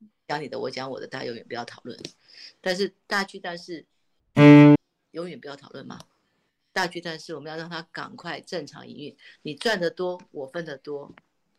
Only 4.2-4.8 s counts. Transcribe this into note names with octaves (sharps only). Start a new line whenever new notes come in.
D3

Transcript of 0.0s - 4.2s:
讲你的，我讲我的，大家永远不要讨论。但是大巨蛋是